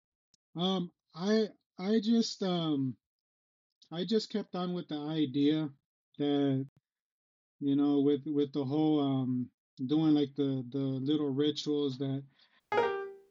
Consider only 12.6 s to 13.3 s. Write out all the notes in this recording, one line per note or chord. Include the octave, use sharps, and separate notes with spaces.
G#4
A#4
G4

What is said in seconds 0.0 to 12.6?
um i i just um i just kept on with the idea that you know with with the whole um doing like the the little rituals that